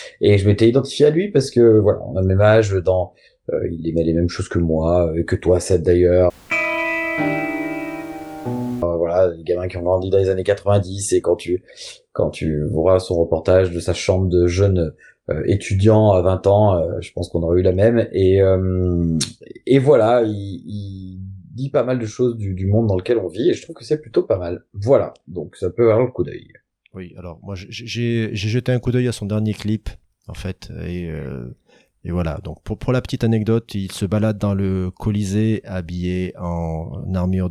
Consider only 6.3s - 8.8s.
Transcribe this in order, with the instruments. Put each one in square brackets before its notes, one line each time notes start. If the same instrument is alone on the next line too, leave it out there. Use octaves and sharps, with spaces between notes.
[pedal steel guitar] E4 D#5
[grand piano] D#3 D4 G4
B2